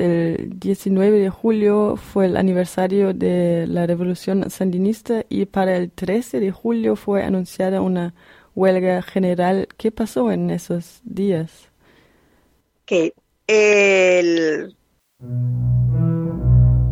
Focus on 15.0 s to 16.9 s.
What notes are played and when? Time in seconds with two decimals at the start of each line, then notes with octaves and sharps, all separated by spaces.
15.21 B2
15.52 B1
15.89 E3
16.31 B1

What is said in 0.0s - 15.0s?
El 19 de julio fue el aniversario de la revolución sandinista y para el 13 de julio fue anunciada una huelga general. ¿Qué pasó en esos días? Que el